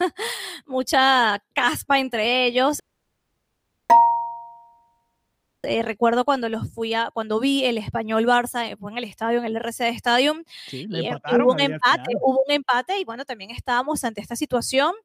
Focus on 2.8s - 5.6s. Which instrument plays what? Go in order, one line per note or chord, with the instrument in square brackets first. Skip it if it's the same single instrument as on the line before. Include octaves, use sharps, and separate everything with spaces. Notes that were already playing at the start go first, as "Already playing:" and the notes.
[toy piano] F5 A#5